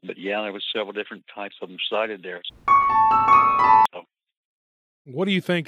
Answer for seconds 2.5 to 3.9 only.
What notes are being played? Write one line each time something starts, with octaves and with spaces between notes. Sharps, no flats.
C#6
A5
E6
C#6
D#6
B5
A5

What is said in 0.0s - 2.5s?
But yeah, there was several different types of them sighted there.